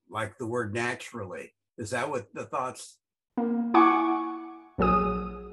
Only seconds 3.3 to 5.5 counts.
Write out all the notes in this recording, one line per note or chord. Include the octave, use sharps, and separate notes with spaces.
A#3
E4 F#5 G#5 C#6 D6
A#1 F#3 G#4 D#6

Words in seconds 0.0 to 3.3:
like the word naturally. Is that what the thoughts